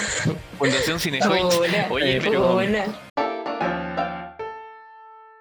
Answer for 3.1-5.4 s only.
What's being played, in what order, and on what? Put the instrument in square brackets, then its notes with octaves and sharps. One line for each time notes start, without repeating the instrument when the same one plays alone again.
[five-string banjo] A#3 G4 A4 [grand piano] E4 E5
[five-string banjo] A3 A#3 D4
[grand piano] D#2 F3 C#4 [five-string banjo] E5 G#5
[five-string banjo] E5 F5 G5
[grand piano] A4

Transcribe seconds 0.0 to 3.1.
Fundación Cinejoy. Oye, Eh, pero,